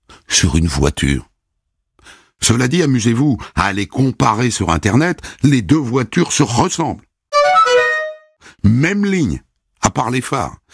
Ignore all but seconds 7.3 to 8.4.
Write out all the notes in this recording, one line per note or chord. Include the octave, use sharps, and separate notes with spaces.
D5
F#5
E6
B4
D#5